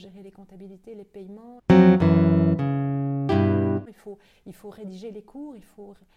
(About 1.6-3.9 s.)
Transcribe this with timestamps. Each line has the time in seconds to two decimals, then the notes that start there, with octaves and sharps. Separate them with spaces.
1.70 F2 F3 F#3 C4
2.00 F#2 E3
2.59 C#3
3.29 G2 B2 E4 G4